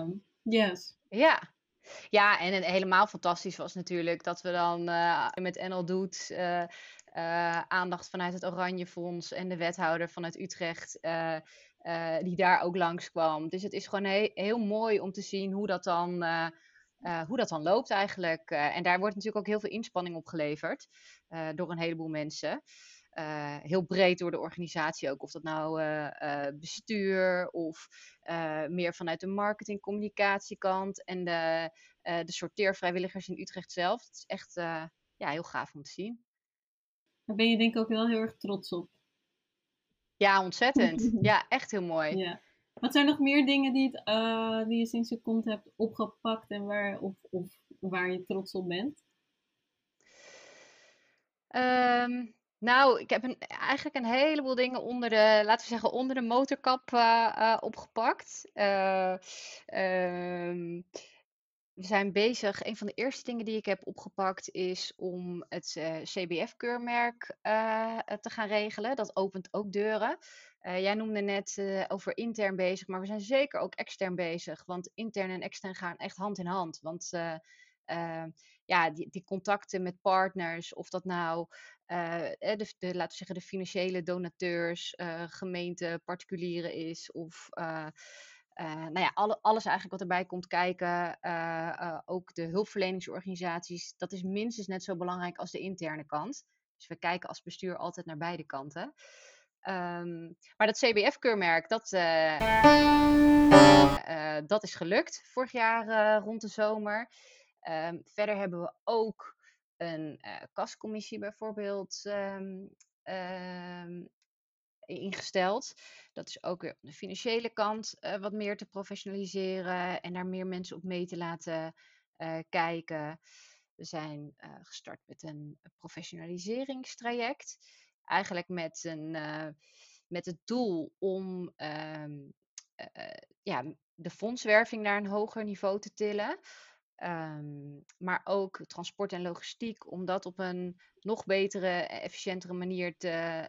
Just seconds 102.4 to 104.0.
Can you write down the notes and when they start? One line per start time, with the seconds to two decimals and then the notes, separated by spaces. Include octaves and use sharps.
102.41 A3
102.64 D4
103.51 C#3 G3 D4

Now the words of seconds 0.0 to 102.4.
yes. Ja, ja, en helemaal fantastisch was natuurlijk dat we dan uh, met NL Doet uh, uh, aandacht vanuit het Oranje Fonds en de wethouder vanuit Utrecht, die daar ook langskwam. Dus het is gewoon he heel mooi om te zien hoe dat dan, hoe dat dan loopt eigenlijk. en daar wordt natuurlijk ook heel veel inspanning op geleverd door een heleboel mensen. Uh, heel breed door de organisatie ook. Of dat nou uh, uh, bestuur of meer vanuit de marketing-communicatiekant en de, de sorteervrijwilligers in Utrecht zelf. Het is echt ja, heel gaaf om te zien. Daar ben je denk ik ook wel heel erg trots op. Ja, ontzettend. ja, echt heel mooi. Ja. Wat zijn nog meer dingen die, het, die je sinds je komt hebt opgepakt en waar, of, of waar je trots op bent? Um, nou, ik heb een, eigenlijk een heleboel dingen onder de, laten we zeggen, onder de motorkap uh, uh, opgepakt. Uh, we zijn bezig. Een van de eerste dingen die ik heb opgepakt is om het CBF-keurmerk te gaan regelen. Dat opent ook deuren. jij noemde net over intern bezig, maar we zijn zeker ook extern bezig. Want intern en extern gaan echt hand in hand. Want ja, die, die, contacten met partners, of dat nou de, de, laten we zeggen, de financiële donateurs, uh, gemeente, particulieren is, of nou ja, alle, alles eigenlijk wat erbij komt kijken, ook de hulpverleningsorganisaties, dat is minstens net zo belangrijk als de interne kant. Dus we kijken als bestuur altijd naar beide kanten. Um, maar dat CBF-keurmerk, dat,